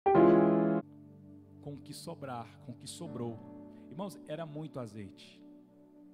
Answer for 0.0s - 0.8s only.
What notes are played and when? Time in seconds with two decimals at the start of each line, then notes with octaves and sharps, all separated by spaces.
0.06 G4
0.15 E3 G#3 C#4 E4 F4 G#4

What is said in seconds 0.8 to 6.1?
com o que sobrar, com o que sobrou. Irmãos, era muito azeite.